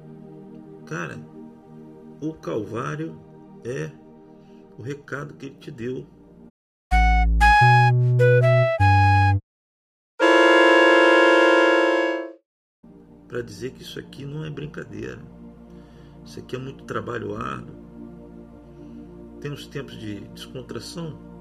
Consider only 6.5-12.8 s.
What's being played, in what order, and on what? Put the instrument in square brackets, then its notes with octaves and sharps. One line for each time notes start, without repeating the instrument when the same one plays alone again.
[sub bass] A1 [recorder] F#5
[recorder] G#5
[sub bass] B2
[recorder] B4
E5
[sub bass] G2 [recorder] G#5
[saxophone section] E4 F4 A4 A#4 C5 C#5